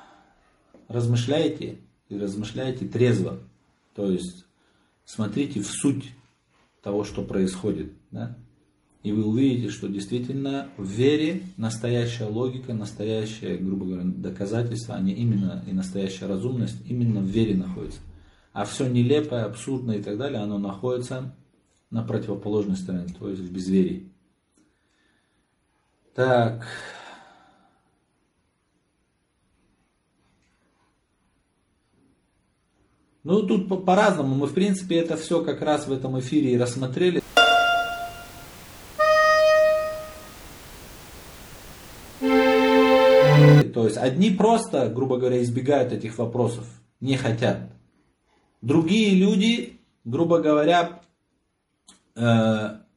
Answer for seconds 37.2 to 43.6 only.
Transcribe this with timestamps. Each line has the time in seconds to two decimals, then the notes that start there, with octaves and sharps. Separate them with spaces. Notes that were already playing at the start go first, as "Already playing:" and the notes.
37.37 F5
39.00 D#5
42.20 C4 A4 C5
43.15 D3 B4 B5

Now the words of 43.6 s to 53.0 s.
То есть, одни просто, грубо говоря, избегают этих вопросов, не хотят. Другие люди, грубо говоря, э,